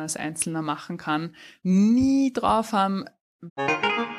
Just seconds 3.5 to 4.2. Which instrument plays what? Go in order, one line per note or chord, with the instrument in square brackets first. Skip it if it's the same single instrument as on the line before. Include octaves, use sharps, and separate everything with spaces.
[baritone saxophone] C#3
[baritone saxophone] D#3 [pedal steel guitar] F4
[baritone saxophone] G#3 [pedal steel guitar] A#4
[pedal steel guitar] G#4
[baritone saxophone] A#3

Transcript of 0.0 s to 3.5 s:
als Einzelner machen kann, nie drauf haben,